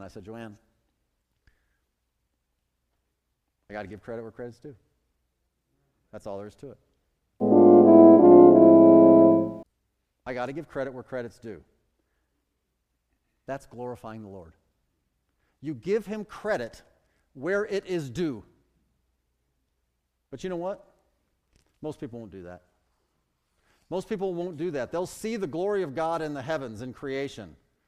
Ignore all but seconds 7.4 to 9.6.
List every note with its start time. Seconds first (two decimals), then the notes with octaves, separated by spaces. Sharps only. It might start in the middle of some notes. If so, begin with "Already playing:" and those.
Already playing: A2 G#3 B3
7.51 D4 F4
7.85 E4
8.18 A2 F3 G#3 C4 D4 F4
8.52 E4